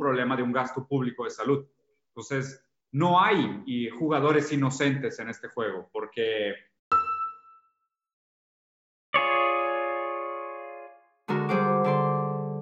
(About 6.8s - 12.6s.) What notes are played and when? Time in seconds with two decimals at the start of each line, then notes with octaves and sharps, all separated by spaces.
6.92 E6
9.14 F4 G#4 C#5 D5
11.28 D3 G#3 D4 F#4 A#4
11.49 D3 G3 G#4 C5 F#5 D6
11.84 D3 D5 C6